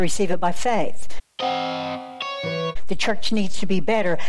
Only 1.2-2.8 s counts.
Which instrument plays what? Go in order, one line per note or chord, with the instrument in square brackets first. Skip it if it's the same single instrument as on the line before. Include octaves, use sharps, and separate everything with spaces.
[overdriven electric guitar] C4 D#5 [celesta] C5 F#5 G5
[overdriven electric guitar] C#5
[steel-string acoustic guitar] E3 B4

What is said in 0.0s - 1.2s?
receive it by faith.